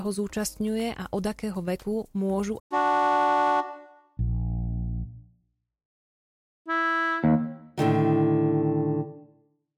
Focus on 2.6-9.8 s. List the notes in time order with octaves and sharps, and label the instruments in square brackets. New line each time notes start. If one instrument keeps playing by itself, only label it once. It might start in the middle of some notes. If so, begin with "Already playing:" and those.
[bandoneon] D4 F#4
[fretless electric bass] A#1
[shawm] E4
[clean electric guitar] D#2
[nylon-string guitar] A2 D3 D#3 F#3